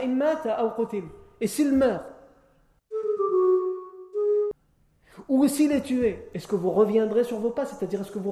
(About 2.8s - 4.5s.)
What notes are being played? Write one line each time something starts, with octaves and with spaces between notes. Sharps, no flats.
A4
G#4
G4
F#4
G#4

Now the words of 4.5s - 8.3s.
ou s'il est tué, est-ce que vous reviendrez sur vos pas C'est-à-dire, est-ce que vous